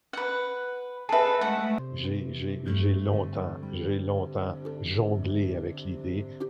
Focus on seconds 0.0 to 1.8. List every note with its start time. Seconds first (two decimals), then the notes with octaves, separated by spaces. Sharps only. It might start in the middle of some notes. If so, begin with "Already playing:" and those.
0.13 B4 F#5
1.09 G#4 A4 B4 E5 A5
1.41 G#3 A3 F#5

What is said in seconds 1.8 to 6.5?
j'ai longtemps, j'ai longtemps jonglé avec l'idée